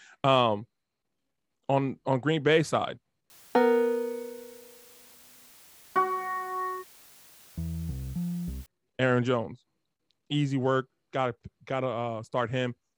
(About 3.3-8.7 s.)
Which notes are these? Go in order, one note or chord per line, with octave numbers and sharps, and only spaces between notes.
B3 A#4
F#4
E2
C2
F3
C2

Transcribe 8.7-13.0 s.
Aaron Jones, easy work. Got to got to uh, start him.